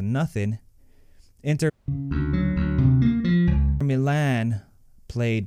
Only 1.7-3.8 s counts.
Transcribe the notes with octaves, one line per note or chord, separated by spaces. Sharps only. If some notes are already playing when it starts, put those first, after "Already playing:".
C#3
D2
F#3
D2
C3
A#3
F3
C#2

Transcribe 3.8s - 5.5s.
Milan played